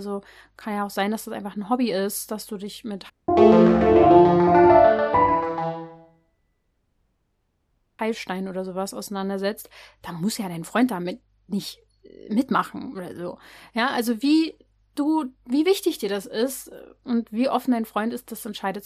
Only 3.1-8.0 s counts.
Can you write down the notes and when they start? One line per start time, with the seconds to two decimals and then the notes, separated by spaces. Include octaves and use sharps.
3.28 F4
3.37 A3 G#4
3.52 F3
3.66 D2
3.81 A3 F4
3.92 D3 E4
4.02 F4
4.10 F3
4.25 F3 F4
4.40 F3
4.47 F4
4.55 D4
4.64 F5
4.69 D4 E5
4.84 A3
4.99 D4
5.13 E3 B5
5.28 E3
5.42 E3
5.58 E3